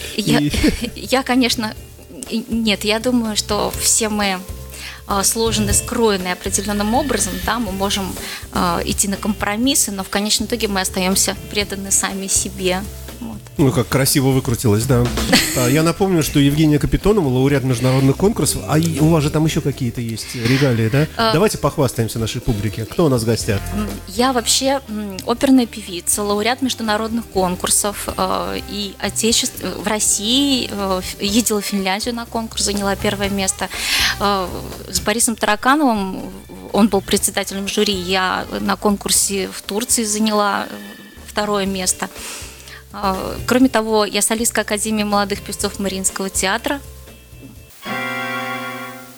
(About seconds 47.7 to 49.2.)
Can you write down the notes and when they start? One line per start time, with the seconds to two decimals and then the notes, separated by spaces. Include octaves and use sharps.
47.82 B2 C4 G4 F5 C#6 G#6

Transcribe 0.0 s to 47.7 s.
Я, И- я, конечно, нет, я думаю, что все мы сложены, скроены определенным образом, да, мы можем а, идти на компромиссы, но в конечном итоге мы остаемся преданы сами себе. Вот. Ну, как красиво выкрутилось, да. А, Я напомню, что Евгения Капитонова, лауреат международных конкурсов, а у вас же там еще какие-то есть регалии, да? А. Давайте похвастаемся нашей публике. Кто у нас в гостях? Я вообще оперная певица, лауреат международных конкурсов э, и отечеств... в России, э, ездила в Финляндию на конкурс, заняла первое место. Э, С Борисом Таракановым, он был председателем жюри, я на конкурсе в Турции заняла э, второе место. Э, Кроме того, я солистка Академии молодых певцов Мариинского театра.